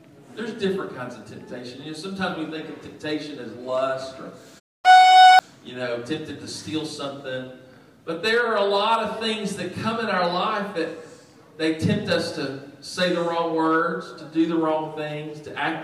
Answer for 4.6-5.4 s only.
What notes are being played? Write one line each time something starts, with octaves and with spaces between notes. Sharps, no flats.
F#5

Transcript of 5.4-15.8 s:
you know, tempted to steal something. But there are a lot of things that come in our life that they tempt us to say the wrong words, to do the wrong things, to act